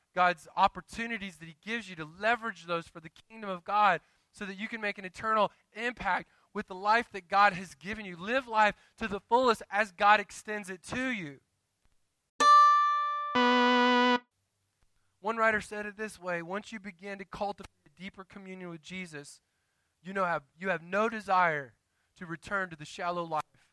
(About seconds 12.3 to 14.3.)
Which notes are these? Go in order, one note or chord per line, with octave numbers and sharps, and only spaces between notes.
D5
B3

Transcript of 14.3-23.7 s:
One writer said it this way once you begin to cultivate deeper communion with Jesus, you, know, have, you have no desire to return to the shallow life